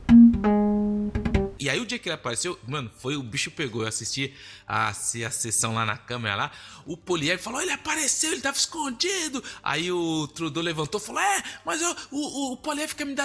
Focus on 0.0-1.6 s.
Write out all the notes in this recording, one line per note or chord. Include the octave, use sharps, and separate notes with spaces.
A#3
G3
G#3
G#3
G#3
G3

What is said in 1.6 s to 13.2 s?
E aí o dia que ele apareceu, mano, foi o bicho pegou. Eu assisti a, a sessão lá na câmera lá. O Polier falou, ele apareceu, ele tava escondido. Aí o Trudeau levantou e falou: É, mas eu, o, o Polier quer me dar